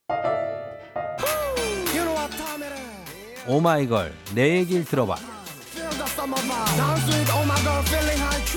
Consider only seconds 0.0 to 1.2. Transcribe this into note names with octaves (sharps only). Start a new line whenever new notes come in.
D#5 F5
D5 E5
D#5 F5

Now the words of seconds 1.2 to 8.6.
오마이걸 내 얘기를 들어봐.